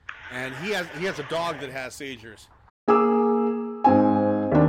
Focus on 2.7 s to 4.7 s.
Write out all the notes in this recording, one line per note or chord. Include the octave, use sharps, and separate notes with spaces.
A#3 G#4 D6 E6
G#2 C4 G#5
D#2 D4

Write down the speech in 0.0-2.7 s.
and he has he has a dog that has seizures,